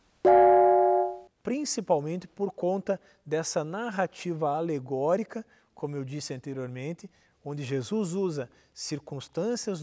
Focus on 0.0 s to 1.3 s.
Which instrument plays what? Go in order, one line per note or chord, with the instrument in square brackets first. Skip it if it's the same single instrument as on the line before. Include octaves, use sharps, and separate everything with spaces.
[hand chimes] F#4 D5 F5 G#5